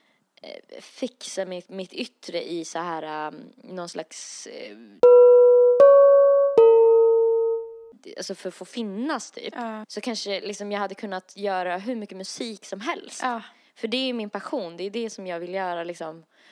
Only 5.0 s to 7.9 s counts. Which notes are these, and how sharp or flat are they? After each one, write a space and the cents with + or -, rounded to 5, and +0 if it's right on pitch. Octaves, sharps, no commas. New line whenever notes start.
B4 -15
C#5 +15
A#4 -40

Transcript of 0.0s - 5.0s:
eh, fixa mitt, mitt yttre i så här um, någon slags, eh,